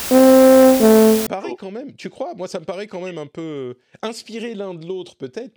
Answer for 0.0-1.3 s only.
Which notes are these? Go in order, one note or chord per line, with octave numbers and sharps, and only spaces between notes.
C4
A3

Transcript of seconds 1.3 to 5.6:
paraît quand même. Tu crois? Moi, ça me paraît quand même un peu inspiré l'un de l'autre peut-être,